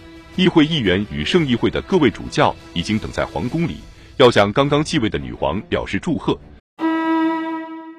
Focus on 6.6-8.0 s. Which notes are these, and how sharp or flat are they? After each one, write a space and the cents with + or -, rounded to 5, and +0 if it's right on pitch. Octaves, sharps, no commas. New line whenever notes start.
E4 -30